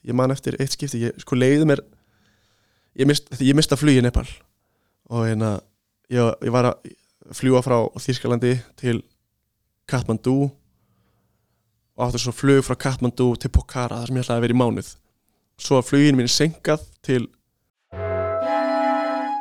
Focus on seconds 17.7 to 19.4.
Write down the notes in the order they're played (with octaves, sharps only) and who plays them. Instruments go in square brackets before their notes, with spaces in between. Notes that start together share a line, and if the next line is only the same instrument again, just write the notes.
[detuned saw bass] F#2 [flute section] G#4 B4 C5 [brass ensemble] E5
[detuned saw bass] C4 [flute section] D4 D5 B5 [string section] G#5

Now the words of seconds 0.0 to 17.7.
ég man eftir eitt skipti, ég sko leiði mér ég, mist, ég mista flug í Nepal og hérna ég, ég var að fljúa frá Þýskalandi til Kathmandu og áttu svo flug frá Kathmandu til Pokhara þar sem ég ætlaði að vera í mánuð svo að flugin mín er senkað til